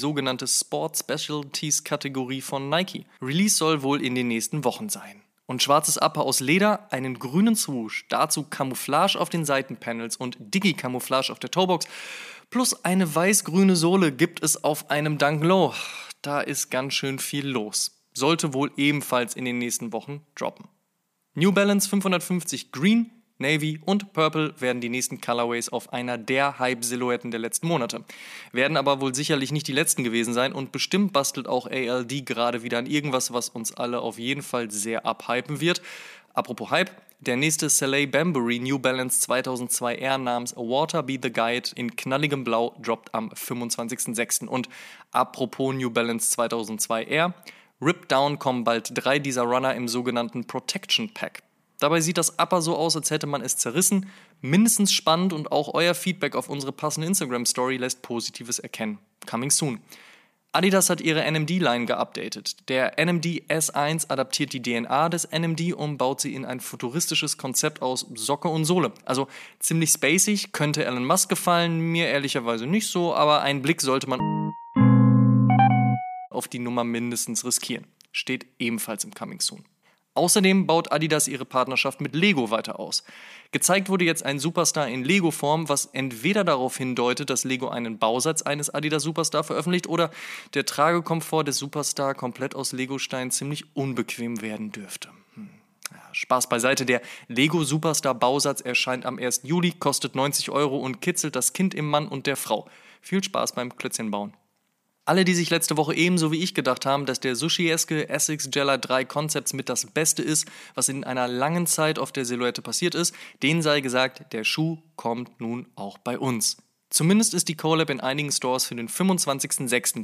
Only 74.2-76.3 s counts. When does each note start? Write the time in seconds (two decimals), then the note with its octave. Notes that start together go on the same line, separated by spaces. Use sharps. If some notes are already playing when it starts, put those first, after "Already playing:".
Already playing: D#3 G#3 A#5
74.76 B2 G#3 C4
75.50 F#5
75.59 G5
75.70 F#5